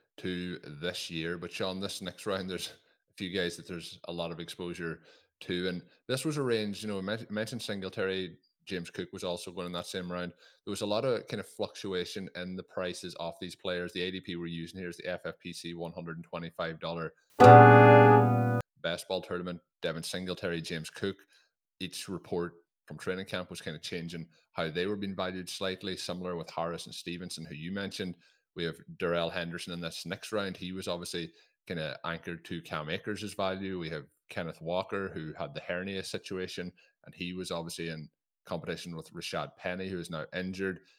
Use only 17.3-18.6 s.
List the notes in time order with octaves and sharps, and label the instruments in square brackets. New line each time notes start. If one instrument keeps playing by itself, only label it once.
[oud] A#2 G3 [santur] B3 C#4 B4 [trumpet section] D4 G#4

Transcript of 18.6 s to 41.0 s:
ball tournament. Devin Singletary, James Cook. Each report from training camp was kind of changing how they were being valued slightly, similar with Harris and Stevenson, who you mentioned. We have Darrell Henderson in this next round. He was obviously kind of anchored to Cam Akers' value. We have Kenneth Walker, who had the hernia situation, and he was obviously in competition with Rashaad Penny, who is now injured.